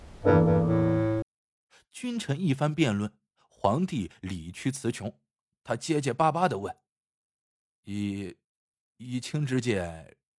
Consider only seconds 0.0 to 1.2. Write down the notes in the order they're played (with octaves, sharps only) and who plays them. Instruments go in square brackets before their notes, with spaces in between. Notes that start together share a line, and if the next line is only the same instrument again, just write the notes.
[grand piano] E2 E3 A#3 D4 A4 [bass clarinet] G2
[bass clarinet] G2
A2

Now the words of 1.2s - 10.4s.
君臣一番辩论，皇帝理屈词穷，他结结巴巴的问：“以以卿之见，